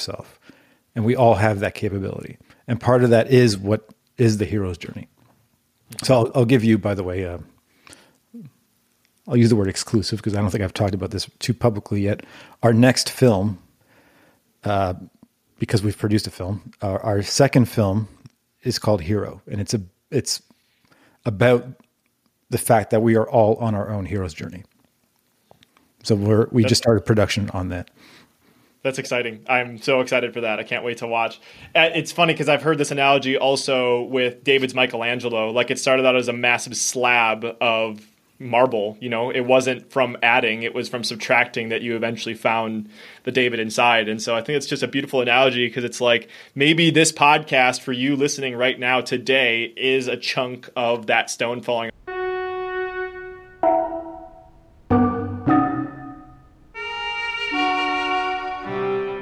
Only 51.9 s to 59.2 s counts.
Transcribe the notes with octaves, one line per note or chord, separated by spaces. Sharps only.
F#4
E4 E5 F#5 A#5
G2 B3 A#4 D6 F#6
C3 C#4 D#4 F#5 D#6 A6
G#4 A#4
D4 F#4
C3 G3 E6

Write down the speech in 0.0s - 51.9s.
self. And we all have that capability. And part of that is what is the hero's journey. So I'll, I'll give you, by the way, uh, I'll use the word exclusive because I don't think I've talked about this too publicly yet. Our next film, uh, because we've produced a film, our, our, second film is called Hero, and it's a it's about the fact that we are all on our own hero's journey. So we're we That's, just started production on that. That's exciting. I'm so excited for that. I can't wait to watch. Uh, it's funny because I've heard this analogy also with David's Michelangelo. Like it started out as a massive slab of marble you know it wasn't from adding it was from subtracting that you eventually found the david inside and so i think it's just a beautiful analogy because it's like maybe this podcast for you listening right now today is a chunk of that stone falling